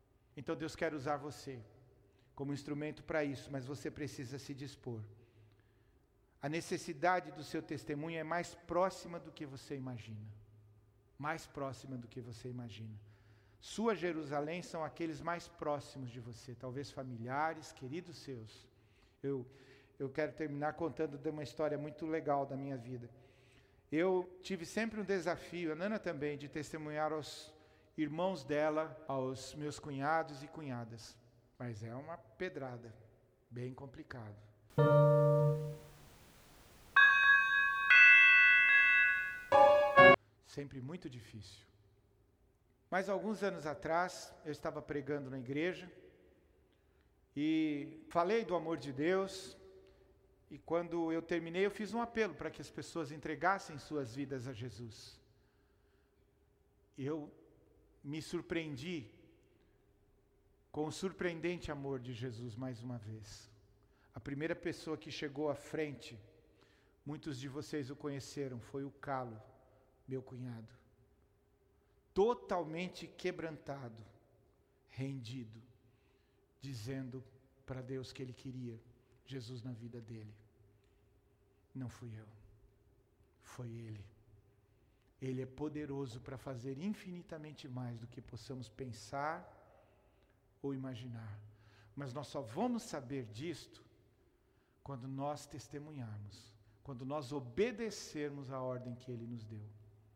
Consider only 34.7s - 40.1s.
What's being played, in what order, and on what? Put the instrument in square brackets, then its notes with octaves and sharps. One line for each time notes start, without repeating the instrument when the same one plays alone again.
[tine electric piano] D3 A#4 D5
[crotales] C#6 G6 G#6
G#6
F#6 B6 C7 D#7 E7
G#6
[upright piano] C#5 D5 G#5
[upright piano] C2 F#4 F5 [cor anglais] C#5